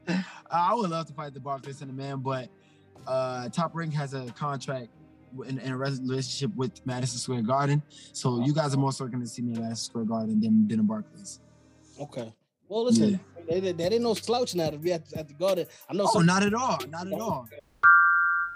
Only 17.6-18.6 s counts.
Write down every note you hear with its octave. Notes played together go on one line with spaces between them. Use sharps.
D6 F6 G6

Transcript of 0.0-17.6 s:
I would love to fight the Barclays Center, man, but uh, Top Rank has a contract in, in a relationship with Madison Square Garden, so you guys are more so going to see me at Madison Square Garden than than in Barclays. Okay. Well, listen, they, they, they ain't no slouch now to be at, at the Garden. I know Oh, some, not at all, not at all.